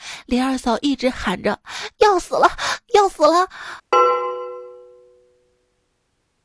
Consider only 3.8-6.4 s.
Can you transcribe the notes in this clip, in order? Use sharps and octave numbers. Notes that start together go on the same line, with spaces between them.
F#4 B4 G#5 C6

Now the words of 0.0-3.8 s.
李二嫂一直喊着要死了，要死了。